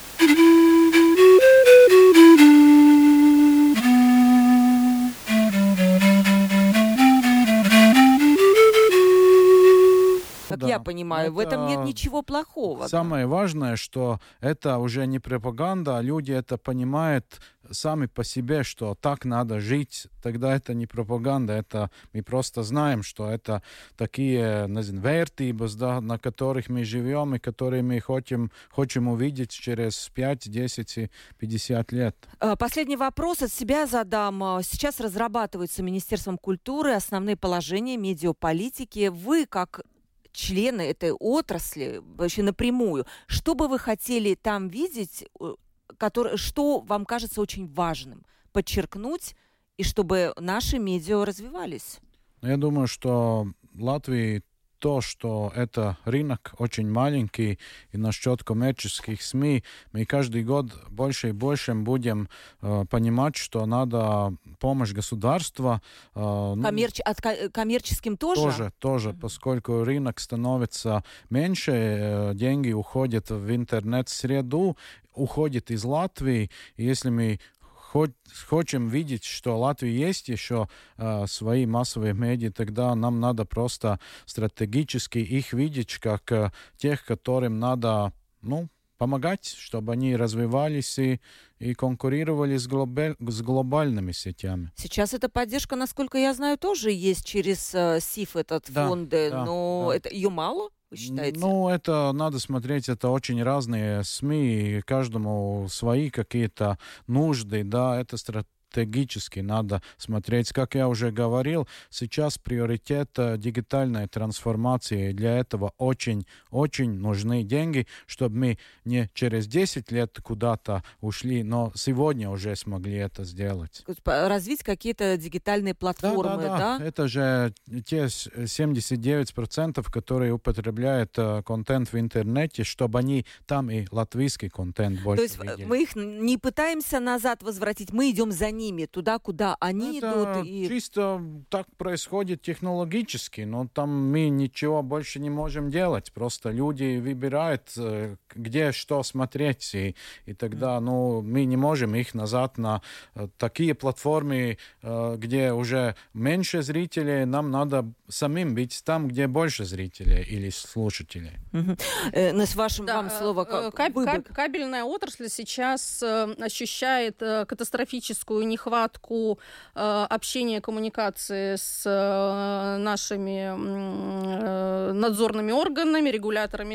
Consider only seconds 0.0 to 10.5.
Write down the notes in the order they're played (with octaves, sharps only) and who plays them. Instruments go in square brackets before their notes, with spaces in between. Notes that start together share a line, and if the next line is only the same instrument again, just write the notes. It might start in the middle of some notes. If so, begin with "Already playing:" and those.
[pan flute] E4
D4
E4
E4
F#4
C5
B4
F#4
E4
D4
A3
B3
A3
G3
F#3
G3
G3
G3
A3
C4
B3
A3
G3
A3
C4
D4
G4
A4
A4
F#4